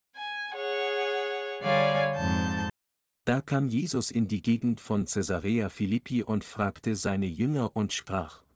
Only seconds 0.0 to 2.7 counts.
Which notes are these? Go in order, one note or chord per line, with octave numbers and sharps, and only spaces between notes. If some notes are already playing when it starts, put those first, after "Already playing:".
G#5
G#4 C#5 F#5
D3 G3 C#5 D5 F5 G#5
F2 G#2 A5 G6